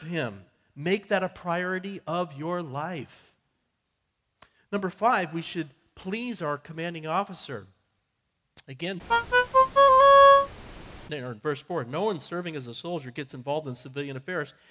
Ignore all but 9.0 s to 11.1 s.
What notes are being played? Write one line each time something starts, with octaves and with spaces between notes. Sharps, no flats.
A#4
B4
C5
C#5
C5
C#5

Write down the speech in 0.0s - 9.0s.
Him. Make that a priority of your life. Number five, we should please our commanding officer. Again,